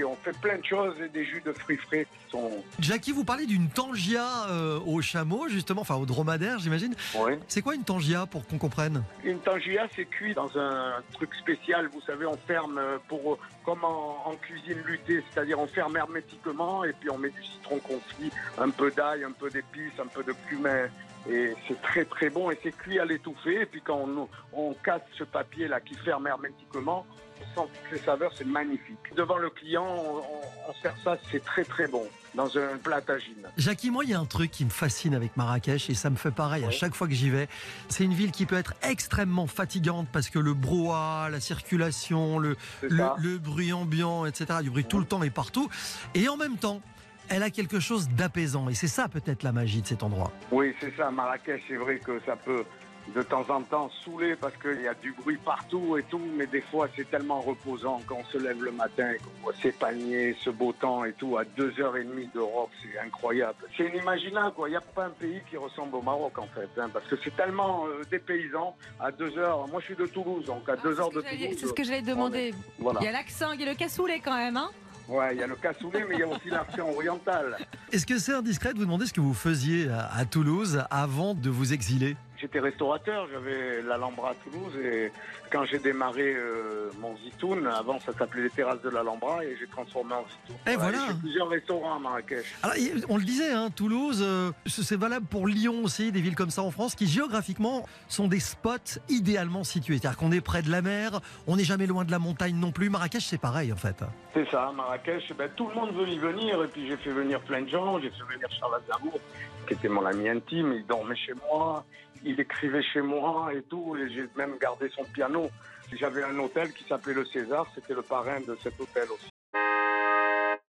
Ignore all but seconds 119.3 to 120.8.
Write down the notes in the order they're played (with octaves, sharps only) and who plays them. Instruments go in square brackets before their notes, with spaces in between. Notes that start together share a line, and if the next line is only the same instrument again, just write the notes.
[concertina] D#4 G#4 C5 D#5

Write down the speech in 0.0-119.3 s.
On fait plein de choses et des jus de fruits frais qui sont. Jackie, vous parlez d'une tangia euh, au chameau, justement, enfin au dromadaire, j'imagine. Oui. C'est quoi une tangia pour qu'on comprenne? Une tangia, c'est cuit dans un truc spécial. Vous savez, on ferme euh, pour comme en, cuisine luttée, c'est-à-dire on ferme hermétiquement et puis on met du citron confit, un peu d'ail, un peu d'épices, un peu de cumin. Et c'est très très bon et c'est cuit à l'étouffer. Et puis quand on, casse ce papier là qui ferme hermétiquement, sent toutes les saveurs, c'est magnifique. Devant le client, on, on- sert ça, c'est très très bon dans un plat tagine. Jackie, moi, il y a un truc qui me fascine avec Marrakech et ça me fait pareil à chaque fois que j'y vais. C'est une ville qui peut être extrêmement fatigante parce que le brouhaha, la circulation, le bruit ambiant, etc., du bruit tout le temps et partout. Et en même temps, elle a quelque chose d'apaisant. Et c'est ça peut-être la magie de cet endroit. Oui, c'est ça. Marrakech, c'est vrai que ça peut de temps en temps saouler parce qu'il y a du bruit partout et tout, mais des fois c'est tellement reposant quand on se lève le matin et qu'on voit ces paniers, ce beau temps et tout à deux heures et demie d'Europe, c'est incroyable. C'est inimaginable quoi. Il n'y a pas un pays qui ressemble au Maroc en fait, hein, parce que c'est tellement euh, dépaysant à deux heures. Moi, je suis de Toulouse, donc à deux Ah, heures c'est de ce que j'allais- Toulouse. C'est ce que j'allais demander. Voilà. Il y a l'accent, il y a le cassoulet quand même, hein Ouais, il y a le cassoulet, mais il y a aussi l'accent oriental. Est-ce que c'est indiscret de vous demander ce que vous faisiez à, à Toulouse avant de vous exiler? J'étais restaurateur, j'avais l'Alhambra à Toulouse et quand j'ai démarré euh, mon Zitoun, avant ça s'appelait les terrasses de l'Alhambra et j'ai transformé en Zitoun. Et voilà. J'ai plusieurs restaurants à Marrakech. Alors, on le disait, hein, Toulouse, euh, c'est valable pour Lyon aussi, des villes comme ça en France, qui géographiquement sont des spots idéalement situés. C'est-à-dire qu'on est près de la mer, on n'est jamais loin de la montagne non plus. Marrakech, c'est pareil en fait. C'est ça, Marrakech, ben, tout le monde veut y venir et puis j'ai fait venir plein de gens. J'ai fait venir Charles Aznavour, qui était mon ami intime, il dormait chez moi, il écrivait chez moi et tout, et j'ai même gardé son piano. J'avais un hôtel qui s'appelait le César, c'était le parrain de cet hôtel aussi.